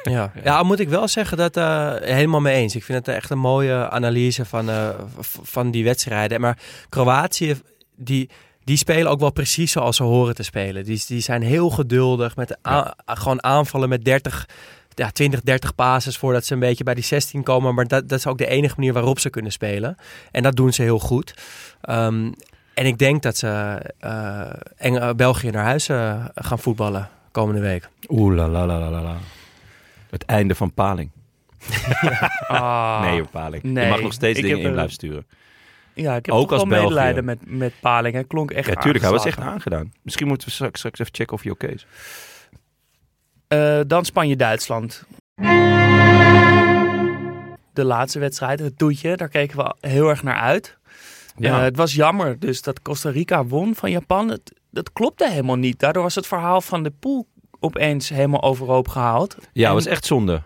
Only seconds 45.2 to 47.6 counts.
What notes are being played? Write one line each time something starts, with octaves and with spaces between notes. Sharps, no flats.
G#2 C#3 F4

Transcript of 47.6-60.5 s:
De laatste wedstrijd, het toetje. Daar keken we heel erg naar uit. Ja. Uh, het was jammer dus dat Costa Rica won van Japan. Het, dat klopte helemaal niet. Daardoor was het verhaal van de pool opeens helemaal overhoop gehaald. Ja, En- was echt zonde.